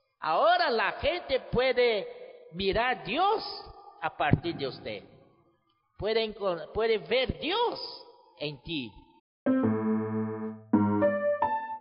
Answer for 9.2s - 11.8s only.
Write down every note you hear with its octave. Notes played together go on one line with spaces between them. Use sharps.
C4
A2
G#2
D5
A5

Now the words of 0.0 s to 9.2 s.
Ahora la gente puede mirar a Dios a partir de usted. Puede, ver Dios en ti.